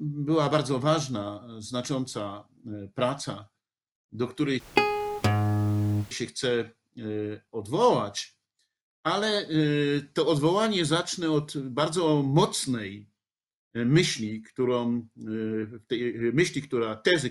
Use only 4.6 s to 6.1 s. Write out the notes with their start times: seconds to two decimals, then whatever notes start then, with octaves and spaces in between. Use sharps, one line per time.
4.77 G#4
5.24 G#2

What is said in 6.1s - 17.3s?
się chcę e, odwołać, ale e, to odwołanie zacznę od bardzo mocnej myśli, którą, myśli, która, tezy,